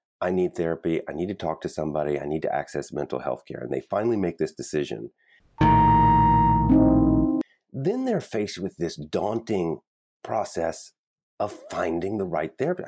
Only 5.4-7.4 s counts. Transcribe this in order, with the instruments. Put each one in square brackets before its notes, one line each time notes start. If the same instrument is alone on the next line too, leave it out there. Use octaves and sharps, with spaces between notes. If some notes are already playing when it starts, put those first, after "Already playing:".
[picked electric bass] A#1 A2 D#3 [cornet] A#5
[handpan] C4 D#4 E4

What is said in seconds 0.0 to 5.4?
I need therapy, I need to talk to somebody, I need to access mental health care, and they finally make this decision.